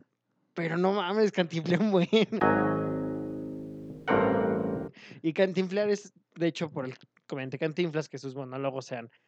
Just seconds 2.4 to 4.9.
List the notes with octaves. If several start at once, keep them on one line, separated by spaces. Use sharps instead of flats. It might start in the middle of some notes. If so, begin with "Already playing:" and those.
G#1 F#3 D#5 G#5
A1 G2 A#3 C4 A#4 F#5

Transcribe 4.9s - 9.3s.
Y cantinflear es, de hecho, por el comenté cantinflas, que sus monólogos sean